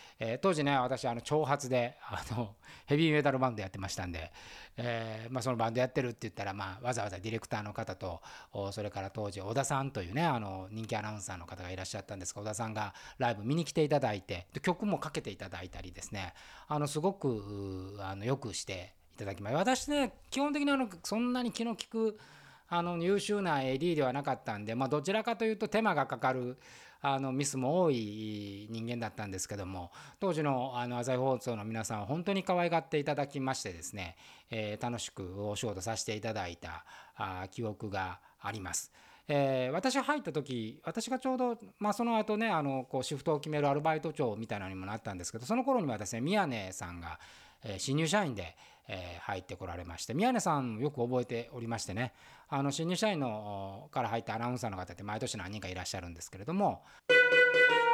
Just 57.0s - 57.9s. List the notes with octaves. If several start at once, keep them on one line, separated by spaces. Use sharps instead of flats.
B4
B4
B4
A#4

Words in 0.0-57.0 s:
えー、当時ね私あの長髪であのヘビーメタルバンドやってましたんで、えーまあ、そのバンドやってるって言ったら、まあ、わざわざディレクターの方とそれから当時小田さんというねあの人気アナウンサーの方がいらっしゃったんですが小田さんがライブ見に来ていただいて曲もかけていただいたりですねあのすごくあのよくしていただきます私ね基本的にあのそんなに気の利く あの優秀な AD ではなかったんで、まあ、どちらかというと手間がかかる あのミスも多い人間だったんですけども当時のあの朝日放送の皆さんは本当に可愛がっていただきましてですね、えー、楽しくお仕事させていただいたあ記憶があります。えー、私が入った時私がちょうど、まあ、その後ねあのこうシフトを決めるアルバイト長みたいなのにもなったんですけどその頃にはですね宮根さんが、え、新入社員で、え、入ってこられまして宮根さんよく覚えておりましてね。あの新入社員のから入ったアナウンサーの方って毎年何人かいらっしゃるんですけれども